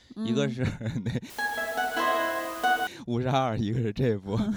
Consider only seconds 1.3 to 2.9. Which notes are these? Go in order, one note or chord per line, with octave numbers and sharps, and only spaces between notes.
G#5
E5
F#5
E4 C5 D#5 E5
F#5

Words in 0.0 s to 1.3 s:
一个嗯是那